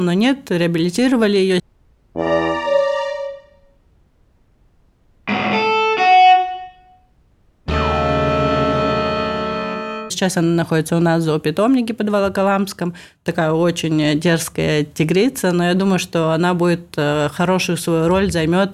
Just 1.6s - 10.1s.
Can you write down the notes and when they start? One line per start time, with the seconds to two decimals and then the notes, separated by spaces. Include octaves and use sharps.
2.15 E2 D5 A#5
2.66 C#5
5.29 G#2 B2
5.53 A4
5.98 F#4
7.68 D#2 C#3 F#3 A3 C#4 D#5